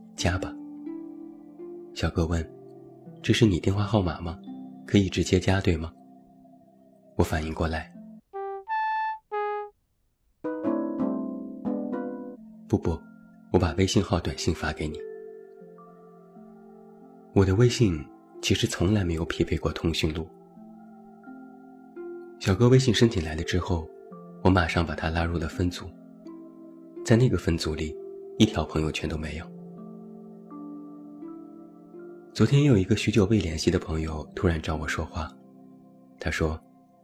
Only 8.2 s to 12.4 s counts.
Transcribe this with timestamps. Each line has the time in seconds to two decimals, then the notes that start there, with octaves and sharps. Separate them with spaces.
8.34 G4
8.69 A5
9.33 G#4
10.44 D#4 B4
10.64 A3 C4 D4 E4 C#5
10.98 G3 A3 C4 D4
11.65 G#3 B3 D4
11.92 C4 F4 B4